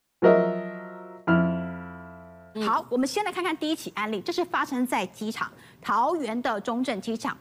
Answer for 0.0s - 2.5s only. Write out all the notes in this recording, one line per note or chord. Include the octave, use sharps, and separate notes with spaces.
F3 F#3 A#4 D#5 E5
F2 E4 F6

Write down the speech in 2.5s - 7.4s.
好，我们先来看看第一起案例，这是发生在机场，桃园的中正机场。